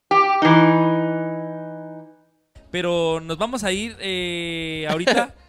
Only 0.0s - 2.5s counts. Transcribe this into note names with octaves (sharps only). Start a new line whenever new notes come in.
G4
E3 D#4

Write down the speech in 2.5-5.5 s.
pero nos vamos a ir eh, ahorita